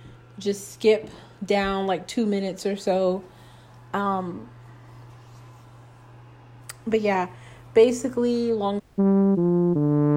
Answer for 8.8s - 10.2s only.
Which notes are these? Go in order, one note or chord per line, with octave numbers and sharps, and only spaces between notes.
G3
F3
D3